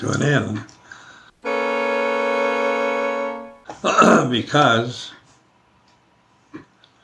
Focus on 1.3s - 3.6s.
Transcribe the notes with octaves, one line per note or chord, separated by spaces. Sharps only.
A#3 C#4 A4 B4 C#5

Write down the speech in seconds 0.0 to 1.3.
to an end